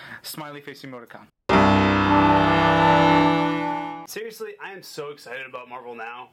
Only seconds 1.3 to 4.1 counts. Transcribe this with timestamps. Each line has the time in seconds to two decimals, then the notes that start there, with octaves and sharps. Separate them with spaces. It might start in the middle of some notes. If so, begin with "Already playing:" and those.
1.49 C2 G2
2.08 E3 D4